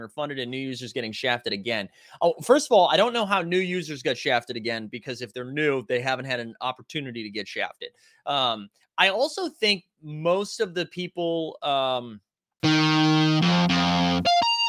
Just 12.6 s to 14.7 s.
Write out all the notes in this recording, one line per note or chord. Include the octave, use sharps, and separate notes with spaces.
D#3
F2
F2
F5
A#5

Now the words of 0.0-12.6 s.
refunded and new users getting shafted again? Oh, first of all, I don't know how new users got shafted again because if they're new, they haven't had an opportunity to get shafted. Um, I also think most of the people, um,